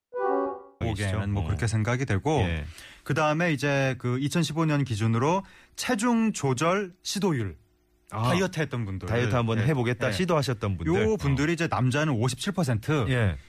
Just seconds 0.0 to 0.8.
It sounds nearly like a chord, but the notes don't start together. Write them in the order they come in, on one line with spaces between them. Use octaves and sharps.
B4 G4 F#4 C#4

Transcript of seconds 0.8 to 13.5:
보기에는 뭐 어. 그렇게 생각이 되고 예. 그 다음에 이제 그 2015년 기준으로 체중 조절 시도율 아, 다이어트 했던 분들 다이어트 한번 예. 해보겠다 예. 시도하셨던 분들. 요 분들이 이제 남자는 57%, 예.